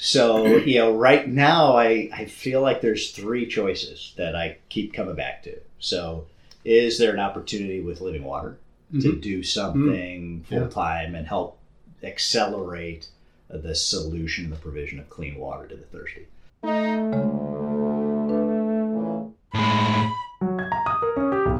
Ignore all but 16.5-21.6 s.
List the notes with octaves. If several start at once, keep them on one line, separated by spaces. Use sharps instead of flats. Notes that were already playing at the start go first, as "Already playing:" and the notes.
A3 D#4
D2 C#3 G#3 C#5
A3
D4 B4
A#2 C#3 E3
A2 G#3 B5
F#3
G#6
A#5
D#6
A#4
C#4
G4
B1